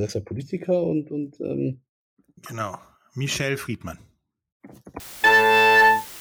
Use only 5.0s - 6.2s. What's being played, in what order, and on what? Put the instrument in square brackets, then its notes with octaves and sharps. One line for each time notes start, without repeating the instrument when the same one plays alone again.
[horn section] A2 A5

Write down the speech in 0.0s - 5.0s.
Der ist ja Politiker und, und, ähm, Genau. Michel Friedmann.